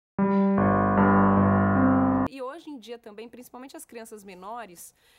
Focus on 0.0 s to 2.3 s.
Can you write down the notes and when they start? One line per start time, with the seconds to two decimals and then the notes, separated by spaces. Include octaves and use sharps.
0.18 G3
0.57 G1
0.97 G2
1.37 G1
1.75 C4